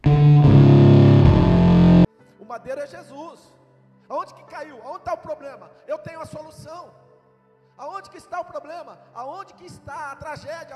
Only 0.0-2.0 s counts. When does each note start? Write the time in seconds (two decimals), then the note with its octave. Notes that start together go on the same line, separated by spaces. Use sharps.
0.06 D3
0.44 G#2 C#3
1.25 F1 F2